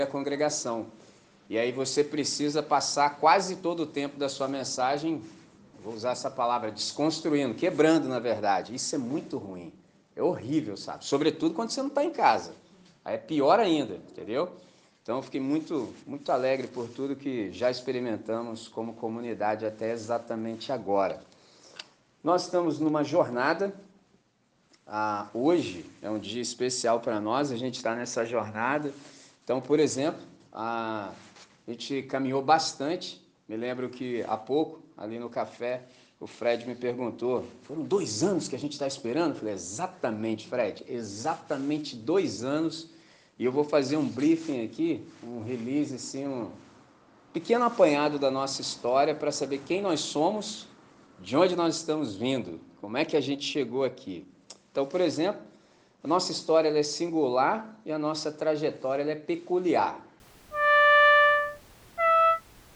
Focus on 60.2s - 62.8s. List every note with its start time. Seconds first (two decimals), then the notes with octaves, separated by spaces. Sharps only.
60.54 D5
61.99 E5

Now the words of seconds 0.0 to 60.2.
a congregação. E aí você precisa passar quase todo o tempo da sua mensagem, vou usar essa palavra, desconstruindo, quebrando na verdade. Isso é muito ruim. É horrível, sabe? Sobretudo quando você não está em casa. Aí é pior ainda, entendeu? Então eu fiquei muito, muito alegre por tudo que já experimentamos como comunidade até exatamente agora. Nós estamos numa jornada ah, hoje é um dia especial para nós, a gente está nessa jornada. Então, por exemplo, a, a gente caminhou bastante. Me lembro que há pouco, ali no café, o Fred me perguntou: foram dois anos que a gente está esperando? Eu falei: exatamente, Fred, exatamente dois anos. E eu vou fazer um briefing aqui, um release, assim, um pequeno apanhado da nossa história para saber quem nós somos, de onde nós estamos vindo, como é que a gente chegou aqui. Então, por exemplo, a nossa história é singular e a nossa trajetória é peculiar.